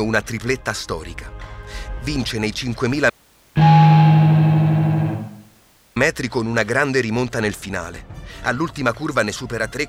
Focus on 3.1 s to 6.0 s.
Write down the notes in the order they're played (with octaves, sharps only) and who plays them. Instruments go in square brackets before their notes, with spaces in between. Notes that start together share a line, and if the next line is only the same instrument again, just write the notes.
[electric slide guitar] A2 G#3 G#5 [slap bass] D#3